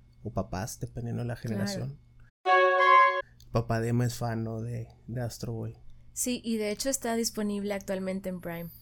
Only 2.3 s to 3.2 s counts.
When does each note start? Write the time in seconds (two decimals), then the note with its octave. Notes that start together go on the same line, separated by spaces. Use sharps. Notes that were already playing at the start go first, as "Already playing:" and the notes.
2.46 F#4 C#5
2.79 C#5 C6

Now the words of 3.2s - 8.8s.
Papá de Emma es fan de, de Astro Boy. Sí, y de hecho está disponible actualmente en Prime.